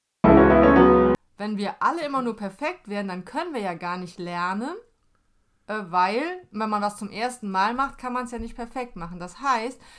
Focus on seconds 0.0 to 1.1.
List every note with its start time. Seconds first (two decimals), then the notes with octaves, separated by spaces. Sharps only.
0.24 C#2 C#3 E3 E4 A4
0.37 C#4 F#4
0.50 B3 E4
0.62 A3 C#4
0.76 F#3 B3